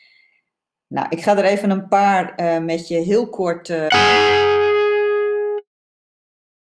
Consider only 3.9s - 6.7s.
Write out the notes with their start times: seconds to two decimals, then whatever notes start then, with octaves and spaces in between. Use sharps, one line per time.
3.92 G#4 F#5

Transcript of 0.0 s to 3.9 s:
Nou, ik ga er even een paar met je heel kort